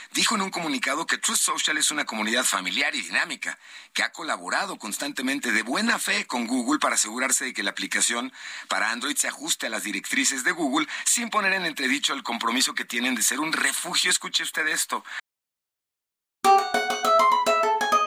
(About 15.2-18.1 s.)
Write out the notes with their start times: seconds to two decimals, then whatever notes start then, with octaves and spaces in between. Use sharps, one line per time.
16.44 G4
16.58 F#5
16.74 F#5
16.90 F#5
17.05 E5
17.19 C6
17.32 B5
17.46 E5
17.63 A4
17.81 G#5
17.92 D#5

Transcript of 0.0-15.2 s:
dijo en un comunicado que Truth Social es una comunidad familiar y dinámica que ha colaborado constantemente de buena fe con Google para asegurarse de que la aplicación para Android se ajuste a las directrices de Google sin poner en entredicho el compromiso que tienen de ser un refugio, escuche usted esto,